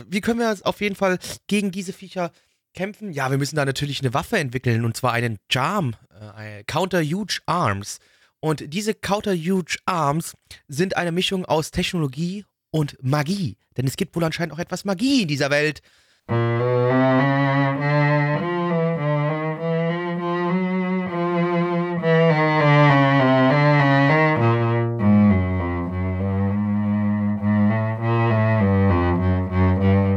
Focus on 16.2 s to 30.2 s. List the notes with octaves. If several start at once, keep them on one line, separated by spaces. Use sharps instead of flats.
A#2
B2
C3
C#3
D3
F3
E3
D3
D#3
E3
F3
F3
F#3
F3
E3
D#3
D3
C#3
C3
D3
C#3
D#3
A#2
G#2
F#2
F2
F#2
G2
G#2
G#2
A2
A#2
A2
G2
F2
F#2
F#2
G2